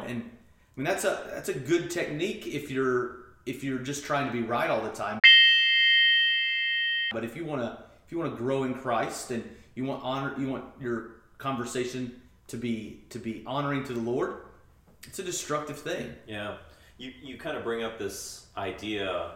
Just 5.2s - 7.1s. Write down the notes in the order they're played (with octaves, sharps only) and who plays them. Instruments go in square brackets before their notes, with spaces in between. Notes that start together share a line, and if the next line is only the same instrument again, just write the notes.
[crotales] A#6 C7 E7 G7